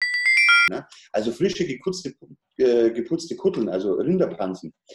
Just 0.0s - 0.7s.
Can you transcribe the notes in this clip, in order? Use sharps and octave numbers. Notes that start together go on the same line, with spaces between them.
B6
B6
C7
D7
F6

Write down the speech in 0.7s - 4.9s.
Ne? Also frische geputzte, äh, geputzte Kutteln, also Rinderpansen,